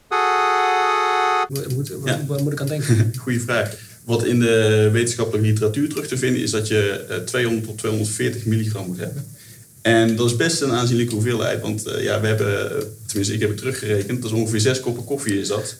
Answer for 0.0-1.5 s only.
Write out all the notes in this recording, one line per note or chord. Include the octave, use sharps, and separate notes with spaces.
F#4 G#4 A4 F#5 D#6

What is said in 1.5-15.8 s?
Moet, waar, waar moet ik aan denken? Goeie vraag. Wat in de wetenschappelijke literatuur terug te vinden is dat je eh, 200 tot 240 milligram moet hebben. En dat is best een aanzienlijke hoeveelheid, want eh, ja, we hebben, eh, tenminste ik heb het teruggerekend, dat is ongeveer zes koppen koffie is dat.